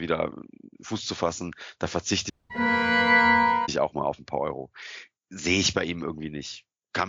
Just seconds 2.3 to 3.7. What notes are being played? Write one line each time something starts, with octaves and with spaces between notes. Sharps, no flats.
A#3 B4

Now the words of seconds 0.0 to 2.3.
wieder Fuß zu fassen. Da verzichte